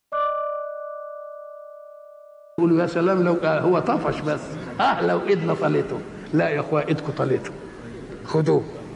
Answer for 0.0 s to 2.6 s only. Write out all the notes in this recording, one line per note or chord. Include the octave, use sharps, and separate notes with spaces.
D5 D#5 D6 F#6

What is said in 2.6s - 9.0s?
يقولوا يا سلام لو آه هو طفش بس. آه لو ايدنا طليته. لا يا اخويا ايدكم طليته. خدوه.